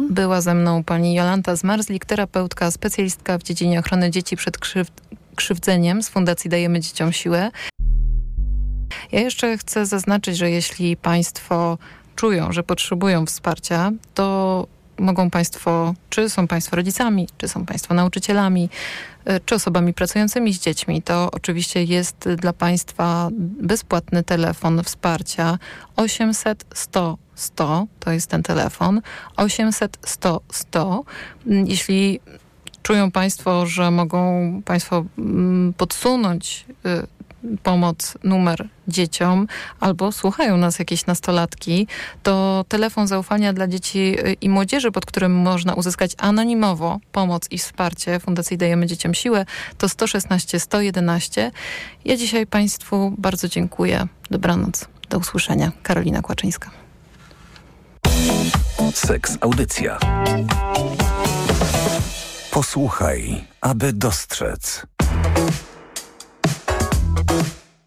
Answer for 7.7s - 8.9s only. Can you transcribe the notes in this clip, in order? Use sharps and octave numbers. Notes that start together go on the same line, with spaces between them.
D#1
G1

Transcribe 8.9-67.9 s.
Ja jeszcze chcę zaznaczyć, że jeśli Państwo czują, że potrzebują wsparcia, to mogą Państwo, czy są Państwo rodzicami, czy są Państwo nauczycielami, e, czy osobami pracującymi z dziećmi, to oczywiście jest dla Państwa bezpłatny telefon wsparcia 800 100 100, to jest ten telefon, 800 100 100. Jeśli czują Państwo, że mogą Państwo mm, podsunąć y, pomoc numer dzieciom, albo słuchają nas jakieś nastolatki, to telefon zaufania dla dzieci i młodzieży, pod którym można uzyskać anonimowo pomoc i wsparcie Fundacji Dajemy Dzieciom Siłę, to 116 111. Ja dzisiaj Państwu bardzo dziękuję. Dobranoc. Do usłyszenia. Karolina Kłaczyńska. Seks Audycja. Posłuchaj, aby dostrzec.